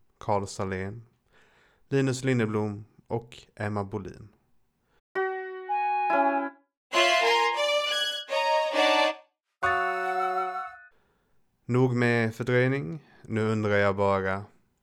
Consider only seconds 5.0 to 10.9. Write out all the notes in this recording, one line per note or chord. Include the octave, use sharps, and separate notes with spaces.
F#4
G#5
C#4 E4
F4 C#5 E5 C6 F#6 C7
A#4 G#5 A#5 C6
D5
F#6 G#6
C#5 D#5 A#5
D4 D#4 C#5 D5 F#5 A5
F#3 F5 F#5 C#6 D#6 E6 F#6 A6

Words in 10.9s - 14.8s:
Nog med fördröjning, nu undrar jag bara,